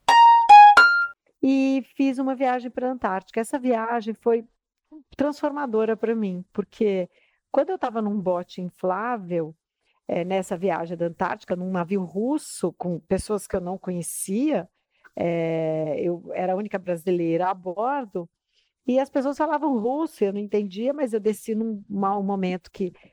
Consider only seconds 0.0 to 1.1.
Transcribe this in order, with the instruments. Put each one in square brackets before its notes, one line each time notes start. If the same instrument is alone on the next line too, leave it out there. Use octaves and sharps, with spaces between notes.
[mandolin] A#5
G#5
F6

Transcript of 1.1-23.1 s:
e fiz uma viagem para a Antártica. Essa viagem foi transformadora para mim, porque quando eu estava num bote inflável, é, nessa viagem da Antártica, num navio russo, com pessoas que eu não conhecia, é, eu era a única brasileira a bordo, e as pessoas falavam russo, eu não entendia, mas eu desci num mau momento que